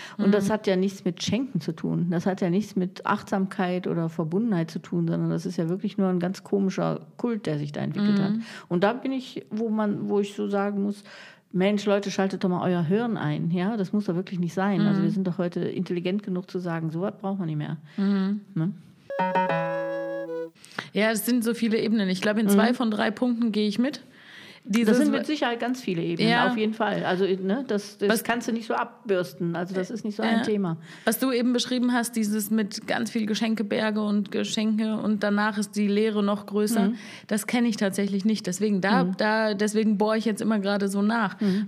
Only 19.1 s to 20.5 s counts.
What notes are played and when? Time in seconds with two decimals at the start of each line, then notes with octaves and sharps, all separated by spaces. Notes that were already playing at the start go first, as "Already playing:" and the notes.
Already playing: C#5
19.19 F#3
19.35 F#3
19.49 E3
20.27 B4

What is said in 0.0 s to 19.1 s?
Und das hat ja nichts mit Schenken zu tun. Das hat ja nichts mit Achtsamkeit oder Verbundenheit zu tun, sondern das ist ja wirklich nur ein ganz komischer Kult, der sich da entwickelt hat. Und da bin ich, wo man, wo ich so sagen muss, Mensch, Leute, schaltet doch mal euer Hirn ein. Ja, das muss doch wirklich nicht sein. Also wir sind doch heute intelligent genug zu sagen, so was braucht man nicht mehr. Ne?